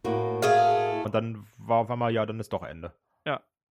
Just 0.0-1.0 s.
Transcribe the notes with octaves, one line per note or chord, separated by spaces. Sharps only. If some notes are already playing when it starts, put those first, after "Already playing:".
A2 A#3 F#4
A3 G#4 F5